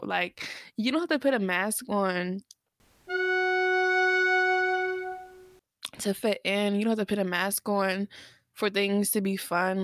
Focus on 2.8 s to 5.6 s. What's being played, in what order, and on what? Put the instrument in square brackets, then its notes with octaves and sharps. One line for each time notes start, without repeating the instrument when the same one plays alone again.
[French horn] F#4 [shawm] F#5